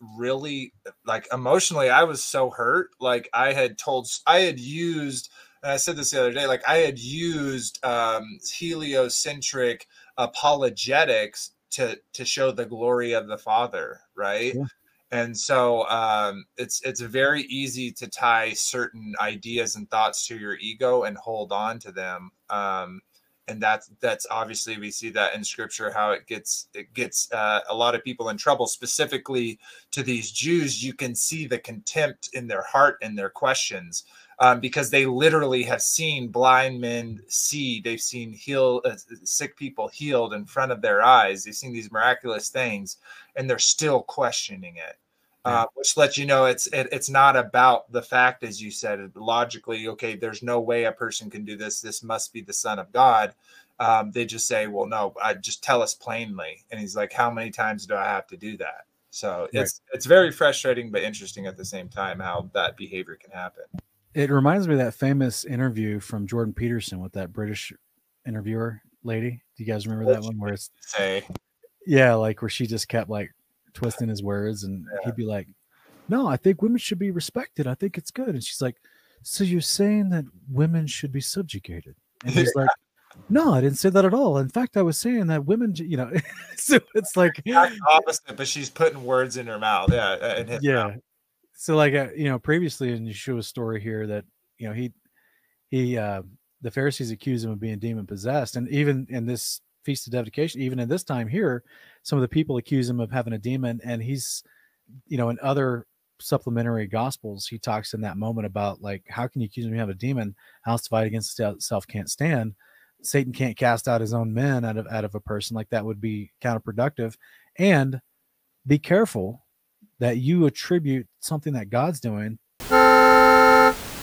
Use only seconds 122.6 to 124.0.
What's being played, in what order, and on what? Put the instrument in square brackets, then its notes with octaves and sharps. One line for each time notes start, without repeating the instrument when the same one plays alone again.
[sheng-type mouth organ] C4 A4 F6